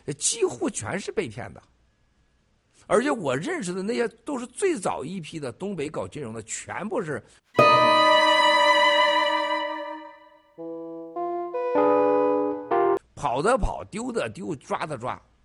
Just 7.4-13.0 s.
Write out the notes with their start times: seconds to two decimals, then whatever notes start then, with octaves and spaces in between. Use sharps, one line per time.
7.59 D#4 D5 D#5 B5
10.58 E3
11.16 F4
11.54 B4
11.75 D4 G#4
12.71 F4 G4 A#4